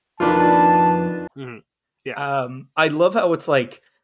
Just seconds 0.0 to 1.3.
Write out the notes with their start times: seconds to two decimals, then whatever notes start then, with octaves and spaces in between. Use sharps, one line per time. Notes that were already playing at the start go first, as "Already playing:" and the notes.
0.20 F2 D#3 D4 F4 B4 A5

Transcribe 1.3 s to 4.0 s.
Mhm. Yeah. Um, I love how it's like